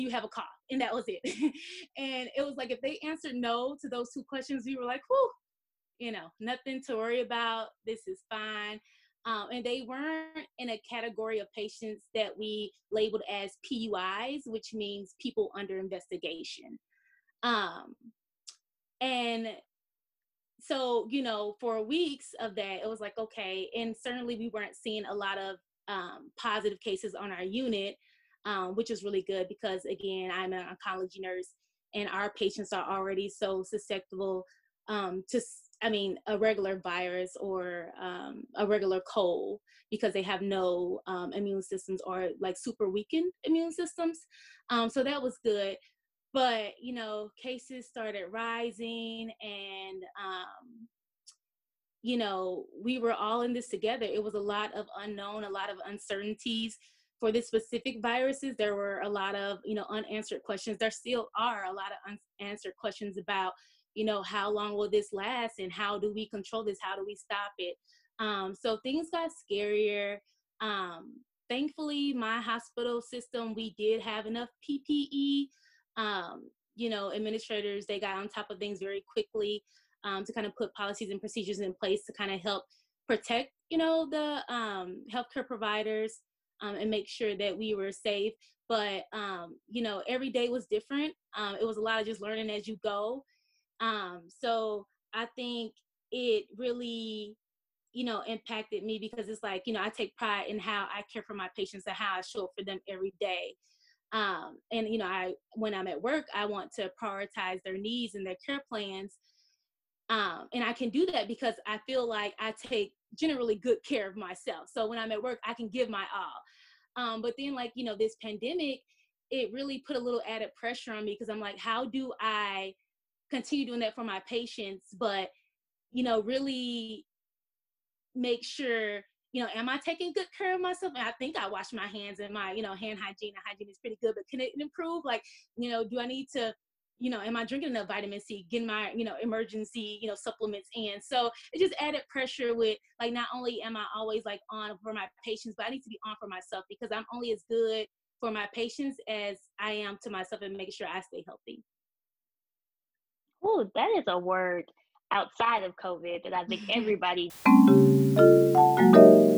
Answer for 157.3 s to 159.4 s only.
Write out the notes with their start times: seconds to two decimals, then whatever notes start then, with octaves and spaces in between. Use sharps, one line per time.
157.46 G3 A3 C4 C#4
157.68 C#3 G4
158.16 F4 A4 D#5
158.55 F#5 A5
158.77 F#3 G#3 A#3 F#4
158.93 D#4 G4 A#4 C#5 D#5 E5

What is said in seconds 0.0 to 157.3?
you have a cough? And that was it. and it was like, if they answered no to those two questions, we were like, whew, you know, nothing to worry about. This is fine. Um, and they weren't in a category of patients that we labeled as PUIs, which means people under investigation. Um, and so, you know, for weeks of that, it was like, okay. And certainly we weren't seeing a lot of um, positive cases on our unit, um, which is really good because, again, I'm an oncology nurse and our patients are already so susceptible um, to I mean, a regular virus or um, a regular cold because they have no um, immune systems or like super weakened immune systems. Um, so that was good. But, you know, cases started rising and, um, you know, we were all in this together. It was a lot of unknown, a lot of uncertainties for this specific viruses. There were a lot of, you know, unanswered questions. There still are a lot of unanswered questions about you know how long will this last and how do we control this? How do we stop it? Um, so things got scarier. Um, thankfully my hospital system we did have enough ppe um, you know administrators they got on top of things very quickly um, to kind of put policies and procedures in place to kind of help protect you know the um, healthcare providers um, and make sure that we were safe. But um, you know every day was different. Um, it was a lot of just learning as you go um, so I think it really, you know, impacted me because it's like, you know, I take pride in how I care for my patients and how I show up for them every day. Um, and you know, I when I'm at work, I want to prioritize their needs and their care plans. Um, and I can do that because I feel like I take generally good care of myself. So when I'm at work, I can give my all. Um, but then, like you know, this pandemic, it really put a little added pressure on me because I'm like, how do I continue doing that for my patients, but you know, really make sure, you know, am I taking good care of myself? And I think I wash my hands and my, you know, hand hygiene and hygiene is pretty good, but can it improve? Like, you know, do I need to, you know, am I drinking enough vitamin C, getting my, you know, emergency, you know, supplements in? So it just added pressure with like not only am I always like on for my patients, but I need to be on for myself because I'm only as good for my patients as I am to myself and making sure I stay healthy. Oh, that is a word outside of COVID that I think everybody